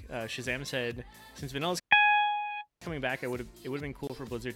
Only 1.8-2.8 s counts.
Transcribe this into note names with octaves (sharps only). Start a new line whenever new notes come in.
G#5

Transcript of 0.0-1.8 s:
Uh, Shazam said, "Since Vanilla's